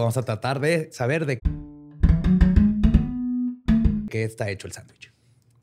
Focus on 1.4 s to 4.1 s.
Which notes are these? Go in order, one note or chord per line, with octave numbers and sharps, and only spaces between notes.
D3
D3
E3
F#3
F#3
G#3
A3
B3
A3
G#3